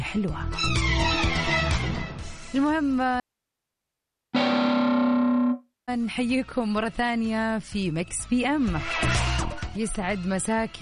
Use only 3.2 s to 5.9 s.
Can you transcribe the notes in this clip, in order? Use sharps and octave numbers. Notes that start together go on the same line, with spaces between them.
B3 C#5 D5 G5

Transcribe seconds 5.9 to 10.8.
نحييكم مرة ثانية في Mix FM يسعد مساك